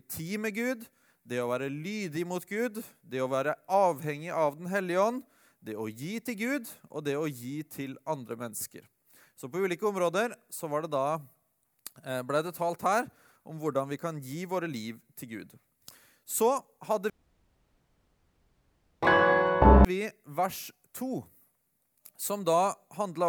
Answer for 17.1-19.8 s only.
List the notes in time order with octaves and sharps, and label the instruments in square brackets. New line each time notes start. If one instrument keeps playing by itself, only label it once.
[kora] E3 F#3 F#5 [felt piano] C6 G#6
[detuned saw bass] C2 [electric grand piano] G2 A5 [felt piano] G#3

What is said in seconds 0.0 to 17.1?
tid med Gud, det å være lydig mot Gud, det å være avhengig av Den hellige ånd, det å gi til Gud og det å gi til andre mennesker. Så på ulike områder så det da, eh, ble det talt her om hvordan vi kan gi våre liv til Gud. Så hadde